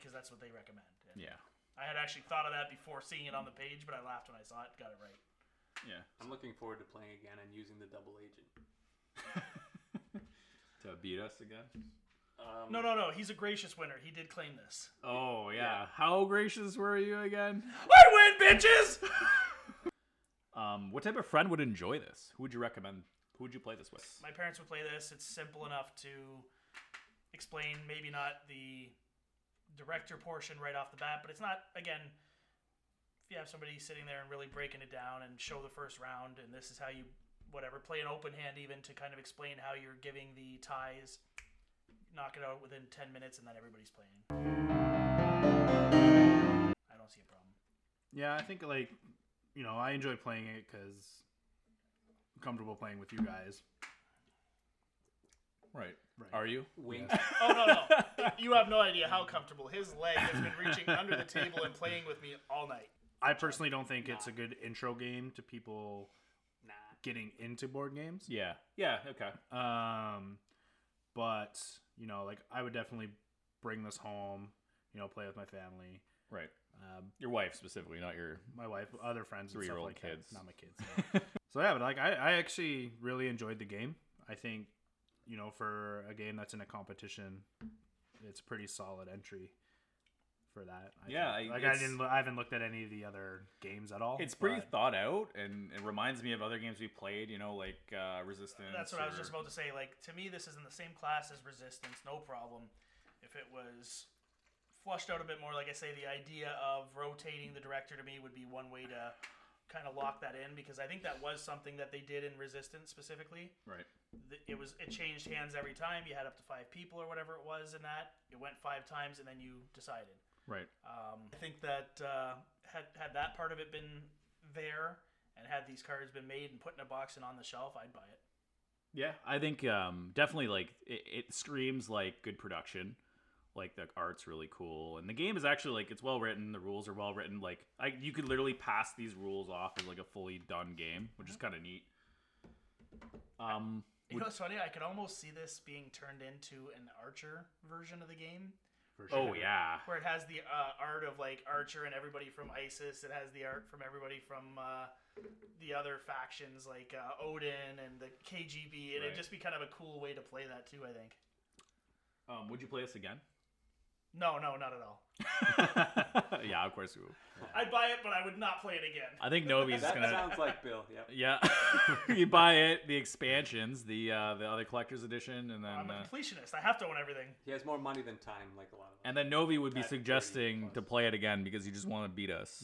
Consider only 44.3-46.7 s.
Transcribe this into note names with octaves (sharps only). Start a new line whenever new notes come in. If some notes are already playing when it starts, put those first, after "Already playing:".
Already playing: D2
D#3
C2
C2
F3
C2 D3 D4
C2 C4
C3 D#3 D#4
F3
G2